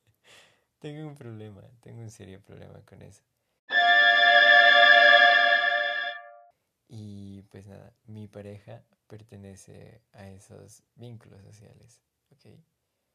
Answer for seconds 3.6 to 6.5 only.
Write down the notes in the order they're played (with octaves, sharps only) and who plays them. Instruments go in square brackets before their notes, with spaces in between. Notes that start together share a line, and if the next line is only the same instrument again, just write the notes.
[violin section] D5 F5 G#6 A6